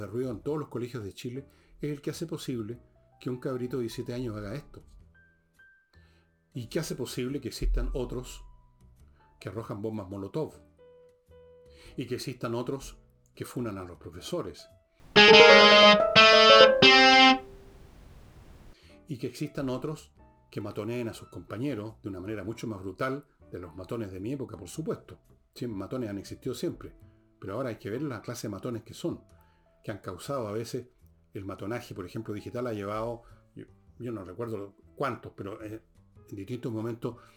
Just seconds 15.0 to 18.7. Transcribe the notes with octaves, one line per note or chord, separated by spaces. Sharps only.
G#3 G#4
A4
G#3
A#4
C#5
D#5
D#5
D#5
E5
A3 E5
D#5
C#5
C5
C4 G4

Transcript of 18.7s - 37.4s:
Y que existan otros que matoneen a sus compañeros de una manera mucho más brutal de los matones de mi época, por supuesto. Siempre matones han existido siempre. Pero ahora hay que ver la clase de matones que son. Que han causado a veces el matonaje, por ejemplo, digital ha llevado, yo, no recuerdo cuántos, pero eh, en distintos momentos